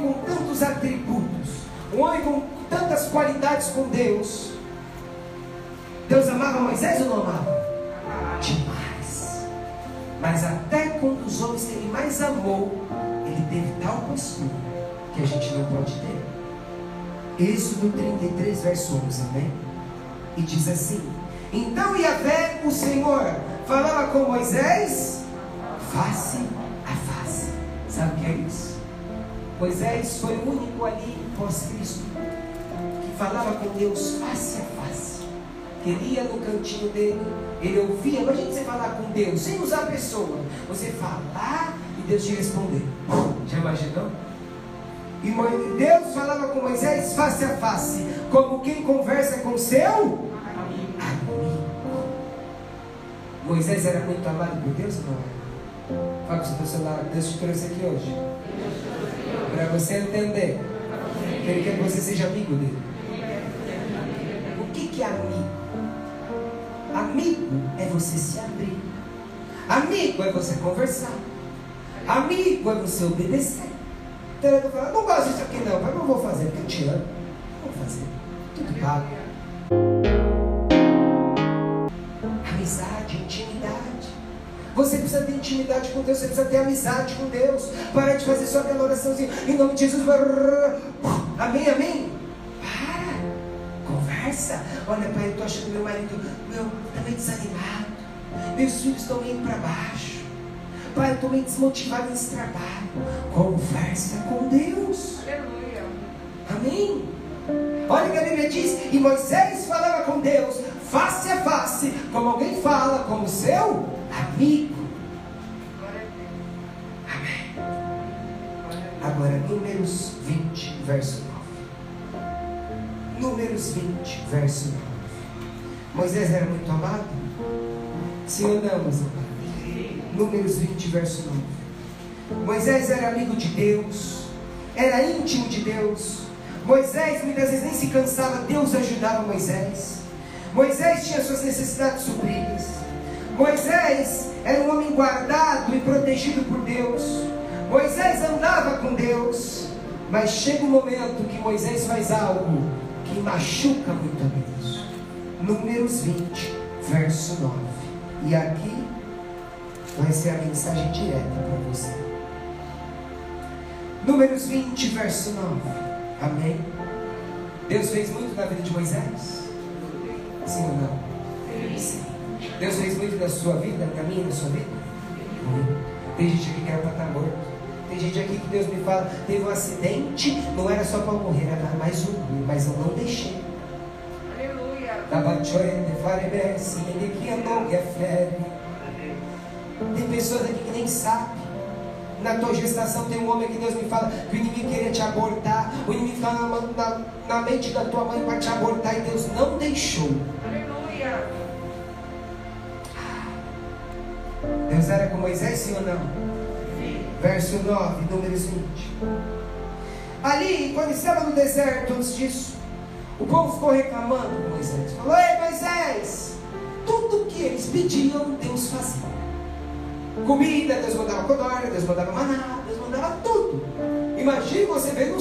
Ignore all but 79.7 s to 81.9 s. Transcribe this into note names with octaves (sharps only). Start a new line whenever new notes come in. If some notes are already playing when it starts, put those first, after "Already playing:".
Already playing: G#2 F3 C4 F4
A#1 A#2 G#3
C#3 F3 C4 D#4
D#3 G#3 C#4 G#4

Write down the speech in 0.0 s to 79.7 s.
com tantos atributos, um homem com tantas qualidades com Deus. Deus amava Moisés ou não amava? Demais. Mas até quando os homens que ele mais amou, ele teve tal postura que a gente não pode ter. Êxodo 33, verso 11, amém? E diz assim: Então Yahvé, o Senhor, falava com Moisés face a face. Sabe o que é isso? Moisés foi o único ali pós-Cristo que falava com Deus face a face. Que ele ia no cantinho dele, ele ouvia. Imagina você falar com Deus sem usar a pessoa. Você falar e Deus te responder. Já imaginou? E Deus falava com Moisés face a face, como quem conversa com seu amigo. Moisés era muito amado por Deus não era? Fala com o seu celular, Deus te trouxe aqui hoje. Para você entender que Ele quer que você seja amigo dele. O que, que é amigo? Amigo é você se abrir. Amigo é você conversar. Amigo é você obedecer. Não gosto disso aqui não, mas não vou fazer, porque eu te amo. Vou fazer. Tudo pago.